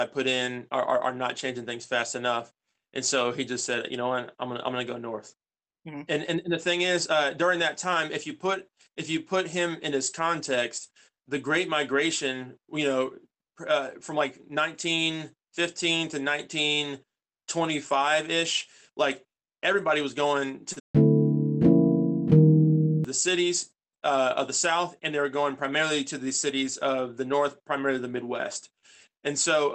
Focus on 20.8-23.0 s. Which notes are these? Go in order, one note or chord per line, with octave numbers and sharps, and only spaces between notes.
D3 F#3 A3 C4 E4
F3 A#3 C#4 E4
D#3 G3 B3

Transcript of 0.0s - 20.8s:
I put in are, are, are, not changing things fast enough. And so he just said, you know what, I'm gonna, I'm gonna go north. Mm-hmm. And, and, and the thing is, uh, during that time, if you put if you put him in his context, the Great Migration, you know, uh, from like 1915 to 1925 ish, like everybody was going to